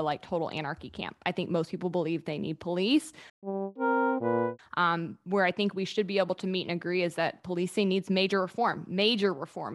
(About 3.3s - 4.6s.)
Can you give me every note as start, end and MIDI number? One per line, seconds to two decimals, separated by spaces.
3.44 3.66 55
3.78 4.17 60
3.78 4.13 70
4.21 4.49 46
4.21 4.49 71